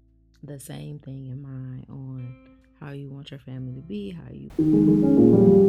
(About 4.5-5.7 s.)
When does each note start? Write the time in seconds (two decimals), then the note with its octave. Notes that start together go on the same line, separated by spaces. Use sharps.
4.58 D#3
4.73 G#3
4.88 G#3
5.02 C#4
5.17 A#2
5.33 G3
5.47 G3